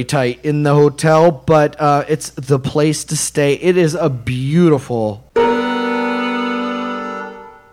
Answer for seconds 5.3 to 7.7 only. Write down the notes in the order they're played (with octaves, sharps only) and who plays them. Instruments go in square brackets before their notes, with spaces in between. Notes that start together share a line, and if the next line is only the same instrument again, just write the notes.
[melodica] G3 D4 A4 [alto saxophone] B3 [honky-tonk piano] A#4